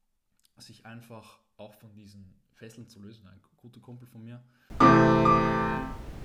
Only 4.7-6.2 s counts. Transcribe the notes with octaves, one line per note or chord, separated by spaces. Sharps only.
C3 E3 A3 C4 D6
D6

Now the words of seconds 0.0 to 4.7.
sich einfach auch von diesen Fesseln zu lösen. Ein guter Kumpel von mir,